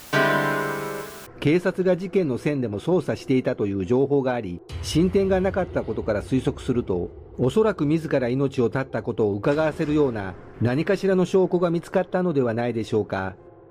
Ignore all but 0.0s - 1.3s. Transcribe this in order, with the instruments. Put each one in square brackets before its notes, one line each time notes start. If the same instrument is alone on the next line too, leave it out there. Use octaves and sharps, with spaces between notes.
[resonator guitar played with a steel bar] D3 G3 G#3 C4 E4